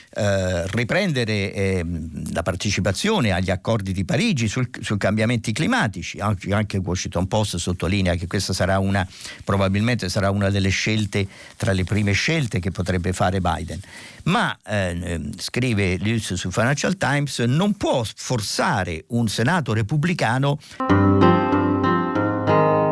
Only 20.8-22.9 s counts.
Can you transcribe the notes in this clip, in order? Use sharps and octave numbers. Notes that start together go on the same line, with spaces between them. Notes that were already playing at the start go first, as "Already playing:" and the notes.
Already playing: C4
G2
F3 C4
G2
F3 C4
G#2
D#3 G#3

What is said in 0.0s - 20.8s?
eh, riprendere eh, la partecipazione agli accordi di Parigi sui cambiamenti climatici. Anche, anche Washington Post sottolinea che questa sarà una, probabilmente sarà una delle scelte, tra le prime scelte che potrebbe fare Biden. Ma, eh, scrive Lewis su Financial Times, non può forzare un Senato repubblicano